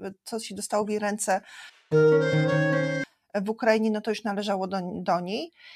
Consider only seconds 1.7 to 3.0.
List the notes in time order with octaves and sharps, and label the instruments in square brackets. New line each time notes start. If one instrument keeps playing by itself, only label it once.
[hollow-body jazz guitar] D#3 [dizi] A#4
[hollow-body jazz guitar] C#4
[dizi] C5
[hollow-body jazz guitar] D#3
[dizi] C#5
[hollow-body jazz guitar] D#3
[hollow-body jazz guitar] C#4 [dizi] C5